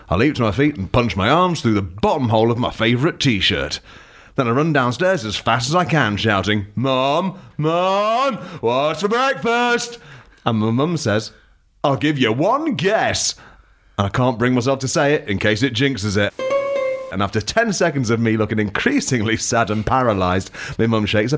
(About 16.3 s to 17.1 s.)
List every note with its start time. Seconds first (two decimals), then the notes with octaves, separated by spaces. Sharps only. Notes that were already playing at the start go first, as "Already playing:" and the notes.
16.39 C5
16.50 C#5
16.76 C5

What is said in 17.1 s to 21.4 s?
And after 10 seconds of me looking increasingly sad and paralysed, my mum shakes a